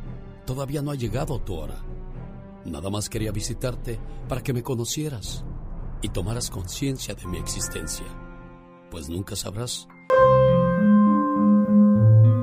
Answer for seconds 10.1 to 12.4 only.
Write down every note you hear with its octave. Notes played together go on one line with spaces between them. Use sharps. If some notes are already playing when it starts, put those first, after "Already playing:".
Already playing: C5
C2
F3
G#3
D4
G#3
G#3
A2
B3